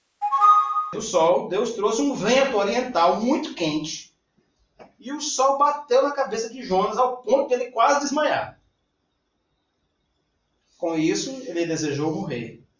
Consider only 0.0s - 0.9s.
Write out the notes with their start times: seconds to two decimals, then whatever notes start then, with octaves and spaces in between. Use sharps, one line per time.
0.22 G#5
0.31 C#6
0.41 D#6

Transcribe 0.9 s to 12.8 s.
do sol, Deus trouxe um vento oriental muito quente. E o sol bateu na cabeça de Jonas ao ponto de ele quase desmaiar. Com isso, ele desejou morrer